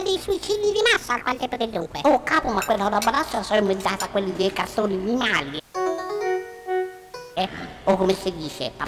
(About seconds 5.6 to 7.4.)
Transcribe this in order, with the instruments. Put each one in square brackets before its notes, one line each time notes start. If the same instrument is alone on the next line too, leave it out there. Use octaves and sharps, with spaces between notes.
[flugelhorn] F#4 [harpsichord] C#5
[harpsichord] E4
F#4
G#4
[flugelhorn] F#4 [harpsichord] A#4
[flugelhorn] F#4
[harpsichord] B4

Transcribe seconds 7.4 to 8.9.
eh? O come si dice?